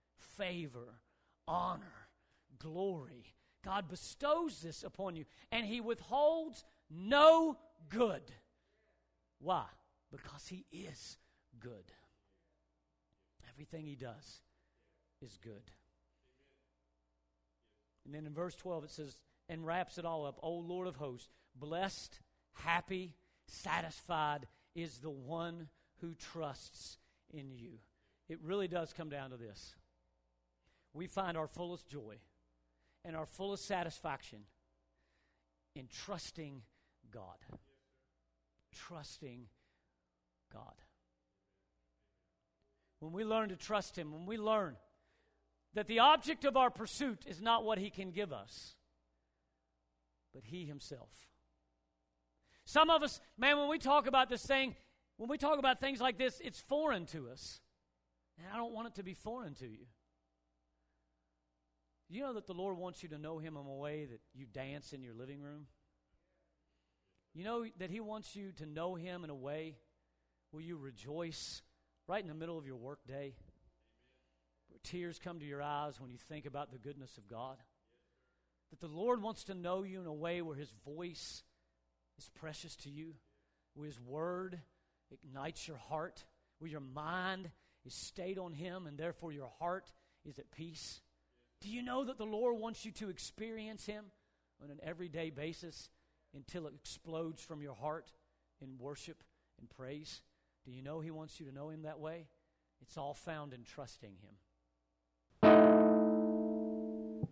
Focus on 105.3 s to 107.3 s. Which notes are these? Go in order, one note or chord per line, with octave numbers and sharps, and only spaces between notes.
A3 D#4 E4 D#5 F#5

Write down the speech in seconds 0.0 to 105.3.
favor, honor, glory. God bestows this upon you, and He withholds no good. Why? Because He is good. Everything He does is good. And then in verse 12 it says, and wraps it all up, O Lord of hosts, blessed, happy, satisfied is the one who trusts in you. It really does come down to this. We find our fullest joy and our fullest satisfaction in trusting God. Trusting God. When we learn to trust Him, when we learn that the object of our pursuit is not what He can give us, but He Himself. Some of us, man, when we talk about this thing, when we talk about things like this, it's foreign to us. And I don't want it to be foreign to you. You know that the Lord wants you to know Him in a way that you dance in your living room? You know that He wants you to know Him in a way where you rejoice right in the middle of your workday, where tears come to your eyes when you think about the goodness of God? That the Lord wants to know you in a way where His voice is precious to you, where His Word ignites your heart, where your mind is stayed on Him, and therefore your heart is at peace? Do you know that the Lord wants you to experience Him on an everyday basis? until it explodes from your heart in worship and praise? Do you know He wants you to know Him that way? It's all found in trusting Him.